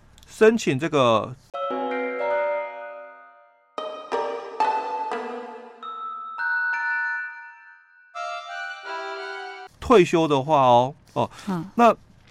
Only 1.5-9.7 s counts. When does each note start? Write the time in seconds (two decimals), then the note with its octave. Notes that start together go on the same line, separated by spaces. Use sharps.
1.54 C#5 F5 E6
1.70 C4 F#4 B4 D#5 F5 G#5
1.91 F6 G6 A#6 C7 D7
2.19 D5 D#5 F5 A#5 F6 C7
2.31 D#6 F#6
3.78 D#5
4.12 G4 A#4 D5
4.60 B4 D#5 A5
5.11 A#3 B3
5.83 D#6 E6
6.38 A#5 F#6 G6
6.73 A#5 F#6 A6 D7
8.15 D#5 F5 D6 E6
8.49 G5 F#6
8.86 E4 G4 F6
9.19 F#5